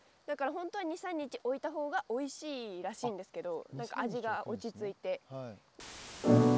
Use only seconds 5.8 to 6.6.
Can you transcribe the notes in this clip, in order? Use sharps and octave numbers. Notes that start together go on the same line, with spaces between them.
B2 F#3 B3 D4 A4